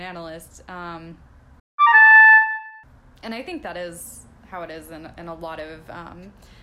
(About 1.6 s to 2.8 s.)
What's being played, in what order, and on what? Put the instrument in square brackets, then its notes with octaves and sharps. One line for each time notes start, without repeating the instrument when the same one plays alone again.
[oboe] D6
A#5
A5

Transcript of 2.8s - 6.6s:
and I think that is how it is in, in a lot of um,